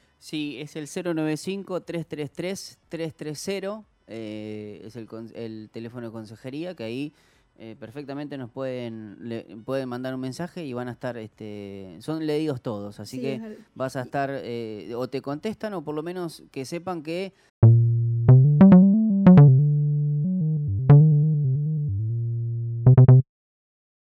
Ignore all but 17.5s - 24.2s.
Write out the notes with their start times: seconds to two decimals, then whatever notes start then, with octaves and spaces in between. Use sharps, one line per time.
17.63 A#2
18.28 C3
18.44 D3
18.61 G3
18.72 F#3
18.82 G3
18.94 A3
19.10 G3
19.26 F#3
19.37 D3
19.48 C3
19.59 D3
20.24 F#3
20.41 D#3
20.57 D3
20.68 G2
20.79 C3
20.89 D3
21.01 D#3
21.12 D3
21.23 D#3
21.34 D3
21.44 C3
21.55 D3
21.66 D#3
21.77 D3
21.88 G2
21.99 A2
22.10 A#2
22.86 C3
22.97 C3
23.08 C3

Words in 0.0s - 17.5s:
Sí, es el 095-333-330. Eh, es el, el teléfono de consejería que ahí eh, perfectamente nos pueden le, pueden mandar un mensaje y van a estar este son leídos todos así que vas a estar eh, o te contestan o por lo menos que sepan que